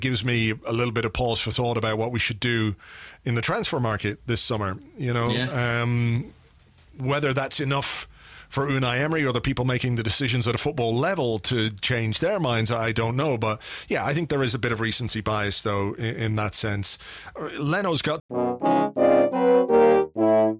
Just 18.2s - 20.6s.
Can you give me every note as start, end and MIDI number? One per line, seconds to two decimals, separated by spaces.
18.30 18.50 42
18.30 18.50 47
18.61 18.83 49
18.61 18.83 52
18.61 18.83 53
18.61 18.83 56
18.61 18.83 61
18.61 18.83 63
18.96 19.23 44
18.96 19.23 49
18.96 19.23 60
18.96 19.23 65
18.96 19.23 74
18.96 19.23 75
19.32 19.61 54
19.32 19.61 60
19.32 19.61 71
19.68 19.98 39
19.68 19.98 55
19.68 19.98 58
19.68 19.98 67
19.68 19.98 70
20.17 20.48 45
20.17 20.48 64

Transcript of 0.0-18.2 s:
gives me a little bit of pause for thought about what we should do in the transfer market this summer. You know, Yeah. um, whether that's enough for Unai Emery or the people making the decisions at a football level to change their minds, I don't know. But yeah, I think there is a bit of recency bias, though, in, in that sense. Leno's got